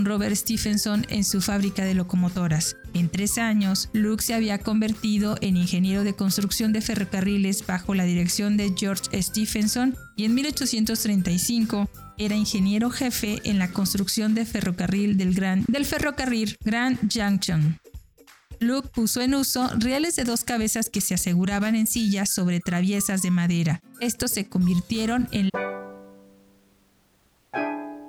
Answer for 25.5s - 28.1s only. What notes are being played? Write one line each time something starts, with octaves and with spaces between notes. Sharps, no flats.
G3 B4 D5 F#5
D4 E4 G#4 E5 G5 G#5